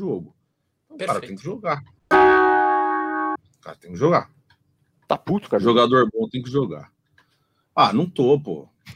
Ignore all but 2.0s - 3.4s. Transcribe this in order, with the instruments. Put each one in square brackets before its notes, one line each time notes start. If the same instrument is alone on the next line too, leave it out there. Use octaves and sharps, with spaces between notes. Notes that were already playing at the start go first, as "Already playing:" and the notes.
[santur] D#4 F#4 G#5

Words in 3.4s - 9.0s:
O cara tem que jogar. Tá puto, cara. Jogador bom tem que jogar. Ah, não tô, pô.